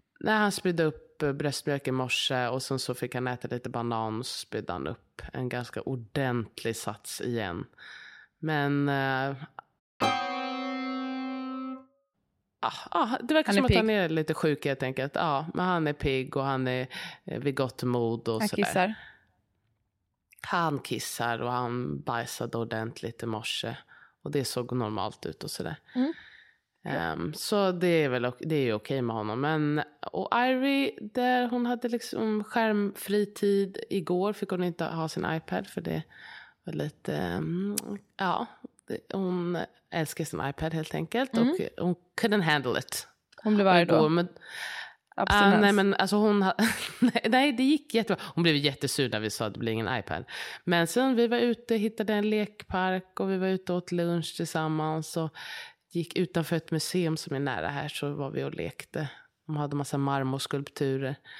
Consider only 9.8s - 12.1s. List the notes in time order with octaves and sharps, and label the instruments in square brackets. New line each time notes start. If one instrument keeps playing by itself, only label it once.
[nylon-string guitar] B3 G5 [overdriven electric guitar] C4 [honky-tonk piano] C#5 D#6